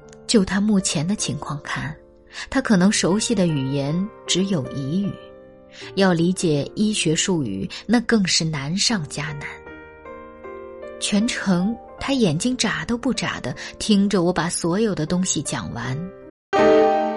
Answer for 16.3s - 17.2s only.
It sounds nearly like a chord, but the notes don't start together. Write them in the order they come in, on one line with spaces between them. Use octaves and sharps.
G4 D#4 A3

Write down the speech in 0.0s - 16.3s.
就他目前的情况看，他可能熟悉的语言只有彝语。要理解医学术语，那更是难上加难。全程他眼睛眨都不眨的听着我把所有的东西讲完，